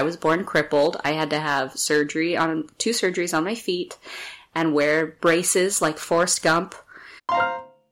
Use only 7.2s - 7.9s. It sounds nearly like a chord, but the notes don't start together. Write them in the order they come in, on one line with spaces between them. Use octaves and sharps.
C6 F5 A#5 C5 F6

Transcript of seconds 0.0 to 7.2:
was born crippled. I had to have surgery on two surgeries on my feet and wear braces like Forrest Gump.